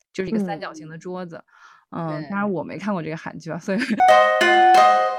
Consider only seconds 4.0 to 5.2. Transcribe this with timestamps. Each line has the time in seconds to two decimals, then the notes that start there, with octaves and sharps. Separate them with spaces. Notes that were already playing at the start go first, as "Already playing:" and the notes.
Already playing: F#5
4.08 C5 D#5
4.41 F4 F#5
4.74 C5 D#5